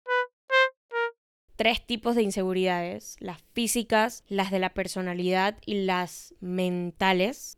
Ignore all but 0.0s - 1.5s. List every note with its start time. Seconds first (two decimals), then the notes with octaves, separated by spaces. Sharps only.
0.09 B4
0.52 C5
0.93 A#4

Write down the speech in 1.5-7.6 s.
tres tipos de inseguridades, las físicas, las de la personalidad y las mentales.